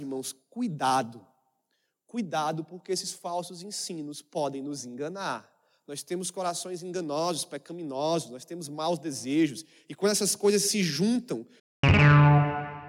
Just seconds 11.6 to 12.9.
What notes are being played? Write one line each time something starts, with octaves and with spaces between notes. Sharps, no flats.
C#3
F2
G#3
D3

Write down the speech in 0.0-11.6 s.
irmãos, cuidado. Cuidado, porque esses falsos ensinos podem nos enganar. Nós temos corações enganosos, pecaminosos, nós temos maus desejos. E quando essas coisas se juntam